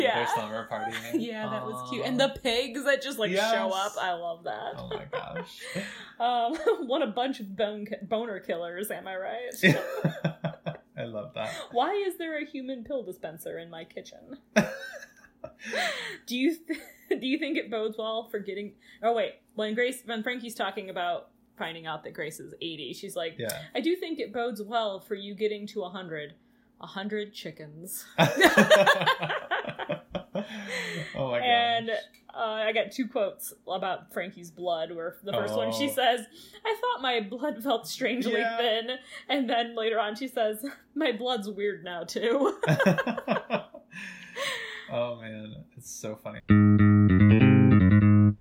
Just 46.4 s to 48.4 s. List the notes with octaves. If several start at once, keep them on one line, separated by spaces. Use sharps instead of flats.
G#2
G#2
F#2
G#2
A2
G#2 C3
G#2
F#2
G#2
G#2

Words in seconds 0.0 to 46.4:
Yeah. Their slumber party. yeah, that was cute. And the pigs that just like Yes. show up, I love that. Oh my gosh. Um, what a bunch of bone boner killers, am I right? I love that. Why is there a human pill dispenser in my kitchen? do you th- do you think it bodes well for getting? Oh wait, when Grace when Frankie's talking about finding out that Grace is eighty, she's like, Yeah. I do think it bodes well for you getting to a hundred. A hundred chickens. oh my god. and uh, I got two quotes about Frankie's blood. Where the first one she Oh. says, "I thought my blood felt strangely Yeah. thin," and then later on she says, "My blood's weird now too." oh man, it's so funny.